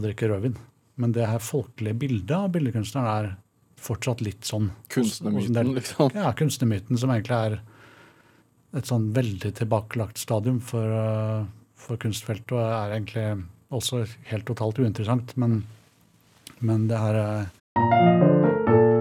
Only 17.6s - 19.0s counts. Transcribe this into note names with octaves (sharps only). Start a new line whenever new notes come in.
A#2 A#5
F5
F3
D#5
D3 C5
A3 A#4
A#2 A4